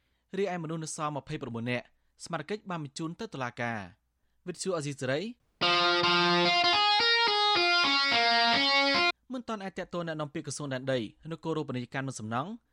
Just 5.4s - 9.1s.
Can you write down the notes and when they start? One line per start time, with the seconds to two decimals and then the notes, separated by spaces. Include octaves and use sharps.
5.62 F3
6.03 F3
6.45 F4
6.64 F4
6.73 G#4
7.00 A#4
7.28 G#4
7.56 F4
7.84 C#4
8.12 A#3
8.53 C#4
8.94 F4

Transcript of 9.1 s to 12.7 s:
មិនទាន់អាចតតទៅអ្នកនាំពាក្យក្រសួងដែនដីនគររូបនីយកម្មមិនសំណង